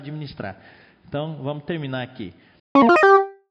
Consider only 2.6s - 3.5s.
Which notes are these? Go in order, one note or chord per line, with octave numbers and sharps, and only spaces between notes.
C#4
A#3
F4
D#5
G4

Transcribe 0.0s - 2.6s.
administrar. Então, vamos terminar aqui,